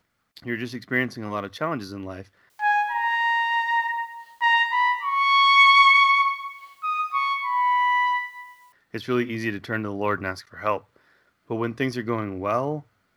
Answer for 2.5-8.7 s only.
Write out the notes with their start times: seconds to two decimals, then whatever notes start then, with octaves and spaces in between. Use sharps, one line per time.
2.61 G#5
2.91 A#5
4.42 A#5
4.72 B5
5.03 C#6
6.83 D#6
7.13 C#6
7.44 B5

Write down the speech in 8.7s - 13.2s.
it's really easy to turn to the Lord and ask for help. But when things are going well,